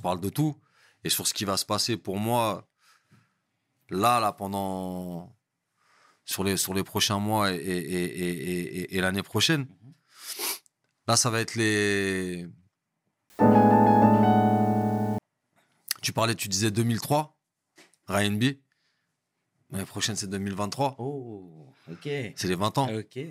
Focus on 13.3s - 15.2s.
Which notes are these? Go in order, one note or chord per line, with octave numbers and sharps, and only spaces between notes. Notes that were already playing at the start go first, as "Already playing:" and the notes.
A2 G#3 B3 D4 A5
G#5
A5
G#5
A2 G#3 D4 A5
F#5